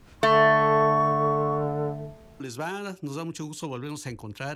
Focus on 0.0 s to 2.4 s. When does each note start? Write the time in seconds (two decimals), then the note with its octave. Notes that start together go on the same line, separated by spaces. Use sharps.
0.23 D3 A3 C#6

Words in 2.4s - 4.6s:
les va? Nos da mucho gusto volvernos a encontrar